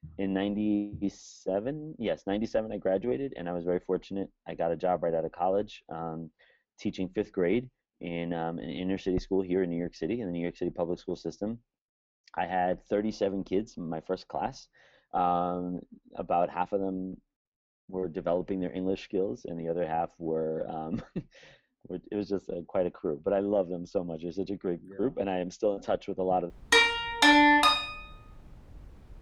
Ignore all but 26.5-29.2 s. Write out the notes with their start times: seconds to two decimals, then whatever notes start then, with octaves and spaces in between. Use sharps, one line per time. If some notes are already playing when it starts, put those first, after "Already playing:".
26.72 A#4
27.22 D4
27.63 D#6